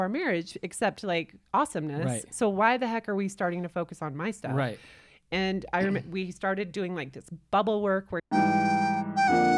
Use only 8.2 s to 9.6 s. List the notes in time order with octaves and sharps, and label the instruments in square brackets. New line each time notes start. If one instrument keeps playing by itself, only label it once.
[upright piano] G#2 E3 G3 [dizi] G5
[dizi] G5
[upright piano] F2 D3 F3 A#3 D4 [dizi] F#5